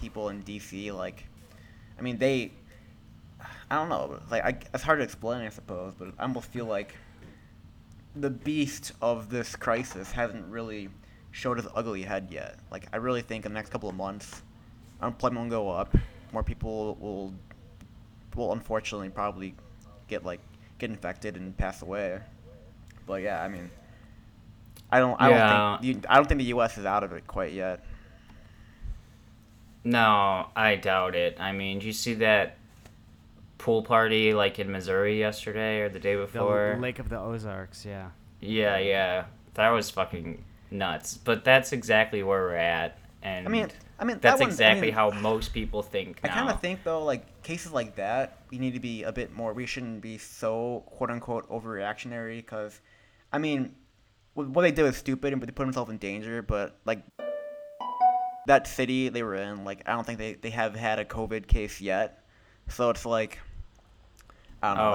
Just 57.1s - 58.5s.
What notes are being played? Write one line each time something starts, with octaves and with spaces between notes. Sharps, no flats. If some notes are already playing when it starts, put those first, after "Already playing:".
D5
B5
F#5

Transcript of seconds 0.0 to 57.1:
people in DC like I mean they I don't know like I, it's hard to explain I suppose but I almost feel like the beast of this crisis hasn't really showed its ugly head yet. Like I really think in the next couple of months, unemployment will go up. More people will will unfortunately probably get like get infected and pass away. But yeah, I mean, I don't I Yeah. don't think I don't think the U.S. is out of it quite yet. No, I doubt it. I mean, did you see that pool party like in Missouri yesterday or the day The before? Lake of the Ozarks, yeah. Yeah, yeah. That was fucking nuts. But that's exactly where we're at. And I mean, I mean that's that one, I exactly mean, how most people think I kind of think though, like cases like that, we need to be a bit more. We shouldn't be so quote unquote overreactionary because, I mean, wh- what they did was stupid and they put themselves in danger. But like